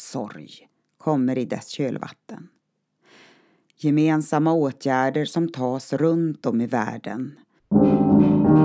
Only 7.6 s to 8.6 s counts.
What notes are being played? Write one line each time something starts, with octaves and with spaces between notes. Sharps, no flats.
G#1 F#2 D3 G3 C4
G#1 G2 D3 F#3
D#3 G3 A#3 D#4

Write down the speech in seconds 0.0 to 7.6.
sorg kommer i dess kölvatten. Gemensamma åtgärder som tas runt om i världen